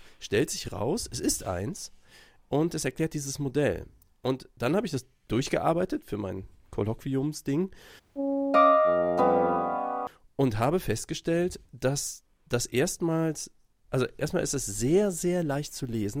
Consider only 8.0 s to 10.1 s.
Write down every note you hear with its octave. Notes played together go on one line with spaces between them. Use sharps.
C#4
D#5 F5 D6
F2
G3 B3 C#4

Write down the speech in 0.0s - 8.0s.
stellt sich raus, es ist eins und es erklärt dieses Modell. Und dann habe ich das durchgearbeitet für mein Kolloquiumsding